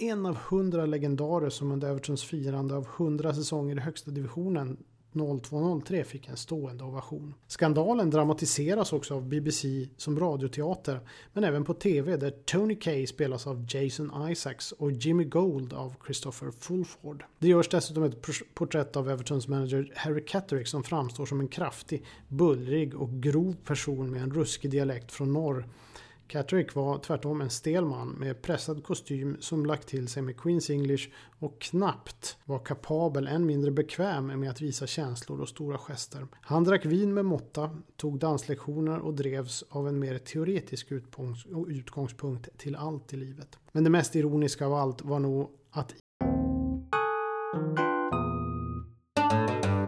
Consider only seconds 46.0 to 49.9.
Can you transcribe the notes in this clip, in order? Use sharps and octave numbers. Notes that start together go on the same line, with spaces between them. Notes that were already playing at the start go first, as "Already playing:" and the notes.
A#1 D#2 C4
A4 G#5 C#6 D#6 F#6
D#3 F3
D4 F4 B4 G5 C6 F#6
E2 A#2 D#6
D4
A2
B2
G2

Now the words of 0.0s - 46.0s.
en av hundra legendarer som under Evertons firande av 100 säsonger i högsta divisionen 0203 fick en stående ovation. Skandalen dramatiseras också av BBC som radioteater men även på TV där Tony Kay spelas av Jason Isaacs och Jimmy Gold av Christopher Fulford. Det görs dessutom ett porträtt av Evertons manager Harry Catterick som framstår som en kraftig, bullrig och grov person med en ruskig dialekt från norr Catterick var tvärtom en stel man med pressad kostym som lagt till sig med Queens English och knappt var kapabel, än mindre bekväm med att visa känslor och stora gester. Han drack vin med måtta, tog danslektioner och drevs av en mer teoretisk utgångspunkt till allt i livet. Men det mest ironiska av allt var nog att